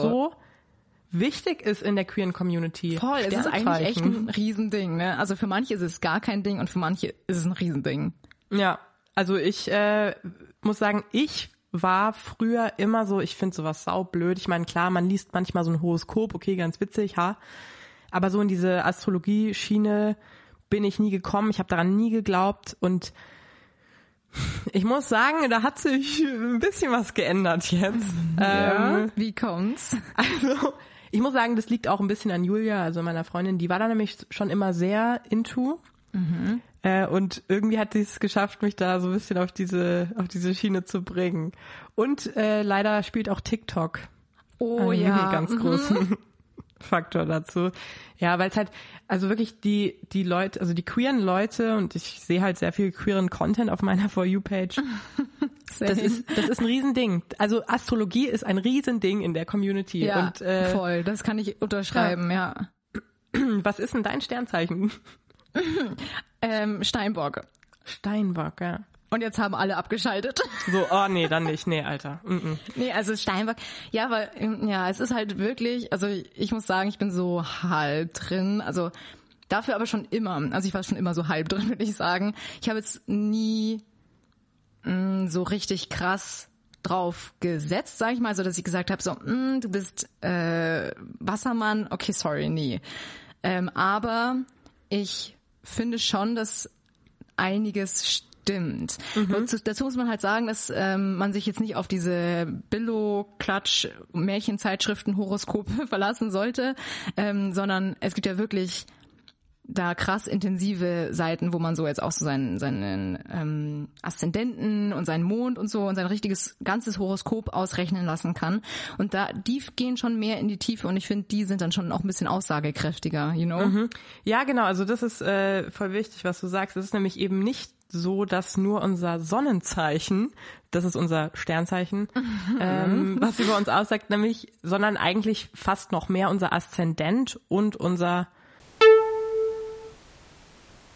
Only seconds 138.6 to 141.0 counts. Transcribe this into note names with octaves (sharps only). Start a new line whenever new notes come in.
A4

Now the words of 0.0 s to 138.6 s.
so wichtig ist in der queeren Community. Voll, es ist eigentlich echt ein Riesending. Ne? Also für manche ist es gar kein Ding und für manche ist es ein Riesending. Ja, also ich äh, muss sagen, ich war früher immer so, ich finde sowas saublöd. Ich meine, klar, man liest manchmal so ein Horoskop, okay, ganz witzig, ha. Aber so in diese Astrologie-Schiene bin ich nie gekommen. Ich habe daran nie geglaubt und ich muss sagen, da hat sich ein bisschen was geändert jetzt. Ja, ähm, wie kommt's? Also, ich muss sagen, das liegt auch ein bisschen an Julia, also meiner Freundin. Die war da nämlich schon immer sehr into. Mhm. Äh, und irgendwie hat sie es geschafft, mich da so ein bisschen auf diese, auf diese Schiene zu bringen. Und äh, leider spielt auch TikTok. Oh einen ja. ganz mhm. großen Faktor dazu. Ja, weil es halt, also wirklich die, die Leute, also die queeren Leute, und ich sehe halt sehr viel queeren Content auf meiner For You-Page. das ist, das ist ein Riesending. Also Astrologie ist ein Riesending in der Community. Ja, und, äh, voll, das kann ich unterschreiben, ja. ja. Was ist denn dein Sternzeichen? ähm, Steinbock. Steinbock, ja. Und jetzt haben alle abgeschaltet. So, oh nee, dann nicht. Nee, Alter. Mm -mm. Nee, also Steinbock. Ja, weil, ja, es ist halt wirklich, also ich muss sagen, ich bin so halb drin. Also dafür aber schon immer. Also ich war schon immer so halb drin, würde ich sagen. Ich habe jetzt nie mh, mm, so richtig krass drauf gesetzt, sag ich mal, so dass ich gesagt habe, so, mh, du bist äh, Wassermann, okay, sorry, nie. Ähm, aber ich finde schon, dass einiges stimmt. Mhm. Dazu, muss man halt sagen, dass ähm, man sich jetzt nicht auf diese Billo-Klatsch-Märchenzeitschriften, Horoskope verlassen sollte, ähm, sondern es gibt ja wirklich da krass intensive Seiten, wo man so jetzt auch so seinen, seinen ähm, Aszendenten und seinen Mond und so und sein richtiges ganzes Horoskop ausrechnen lassen kann. Und da die gehen schon mehr in die Tiefe und ich finde, die sind dann schon auch ein bisschen aussagekräftiger, you know? Mhm. Ja, genau. Also das ist äh, voll wichtig, was du sagst. Es ist nämlich eben nicht so, dass nur unser Sonnenzeichen, das ist unser Sternzeichen, mhm. ähm, was über uns aussagt, nämlich, sondern eigentlich fast noch mehr unser Aszendent und unser